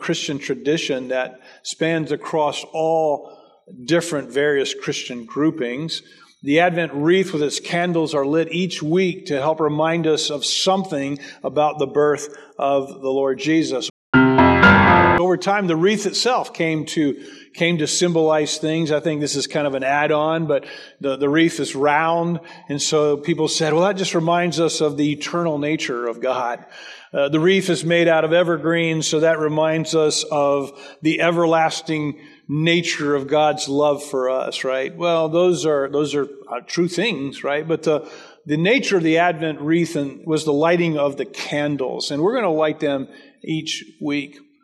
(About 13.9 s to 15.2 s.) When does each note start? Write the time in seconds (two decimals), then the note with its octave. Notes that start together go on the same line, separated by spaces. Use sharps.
14.14 C3 F6
14.38 F2
14.62 G1 F6
14.87 F3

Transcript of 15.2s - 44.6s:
Over time, the wreath itself came to, came to symbolize things. I think this is kind of an add-on, but the, the wreath is round. And so people said, well, that just reminds us of the eternal nature of God. Uh, the wreath is made out of evergreens, so that reminds us of the everlasting nature of God's love for us, right? Well, those are, those are uh, true things, right? But the, the nature of the Advent wreath and was the lighting of the candles, and we're going to light them each week.